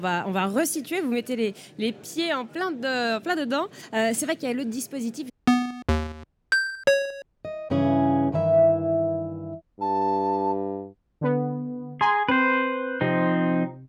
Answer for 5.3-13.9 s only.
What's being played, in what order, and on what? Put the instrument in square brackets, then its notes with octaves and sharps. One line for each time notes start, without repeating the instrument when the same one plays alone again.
[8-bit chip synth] B3
D#2
G6
C#5
[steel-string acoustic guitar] D#5
G2 C#3 E3 C#4 G#4
G2 D#3 E3 E4 E5
[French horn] G2 [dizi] A5
[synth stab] D3 B3
[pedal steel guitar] G#4 [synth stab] G#5 A#5 C6
[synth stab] C4 [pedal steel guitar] B4 C5
[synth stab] C3 [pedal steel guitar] F3 C4 D#4